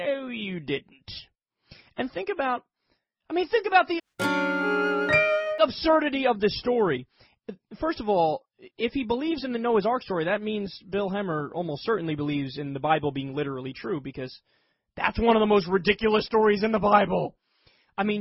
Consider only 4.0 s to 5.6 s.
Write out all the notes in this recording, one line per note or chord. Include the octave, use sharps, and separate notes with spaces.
F#3 C#4 D4 F6
G#4
D#5 A#6 D7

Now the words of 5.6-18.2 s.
absurdity of this story. First of all, if he believes in the Noah's Ark story, that means Bill Hemmer almost certainly believes in the Bible being literally true because that's one of the most ridiculous stories in the Bible. I mean,